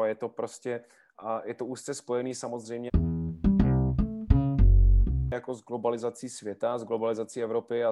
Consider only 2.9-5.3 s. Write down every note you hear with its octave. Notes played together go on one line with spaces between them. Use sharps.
E2
G3
C2
A3
C#3
F#1
C2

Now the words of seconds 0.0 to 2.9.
je to prostě, a je to úzce spojený samozřejmě